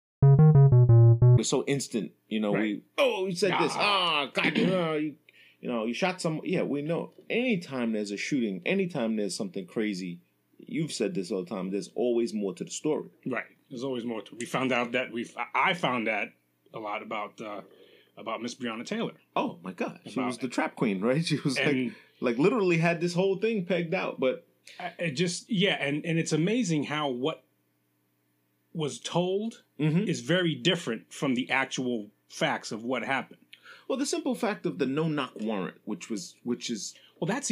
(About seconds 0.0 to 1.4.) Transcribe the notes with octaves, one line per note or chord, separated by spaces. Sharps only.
C#3
D#3
C#3
B2
A#2
B2